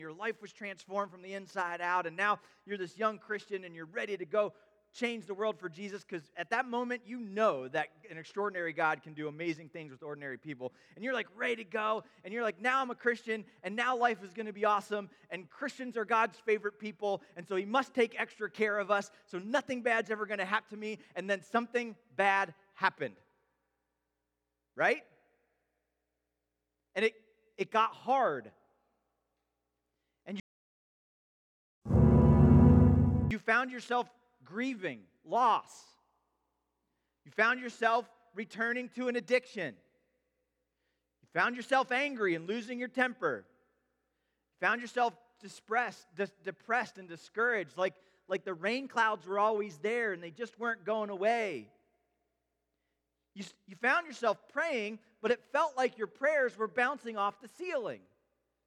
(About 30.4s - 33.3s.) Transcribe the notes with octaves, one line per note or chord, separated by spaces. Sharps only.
F#1 D2 A#2 B3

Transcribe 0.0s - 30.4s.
your life was transformed from the inside out. And now you're this young Christian and you're ready to go change the world for Jesus because at that moment you know that an extraordinary God can do amazing things with ordinary people. And you're like ready to go. And you're like, now I'm a Christian and now life is going to be awesome. And Christians are God's favorite people. And so he must take extra care of us. So nothing bad's ever going to happen to me. And then something bad happened. Right? And it, it got hard. And